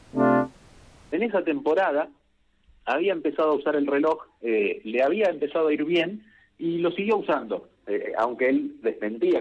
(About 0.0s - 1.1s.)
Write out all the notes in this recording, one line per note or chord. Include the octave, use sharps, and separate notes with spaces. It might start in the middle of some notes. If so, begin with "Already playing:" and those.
C3 A3 D4 F4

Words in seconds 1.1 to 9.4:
en esa temporada había empezado a usar el reloj, eh, le había empezado a ir bien y lo siguió usando, eh, aunque él desmentía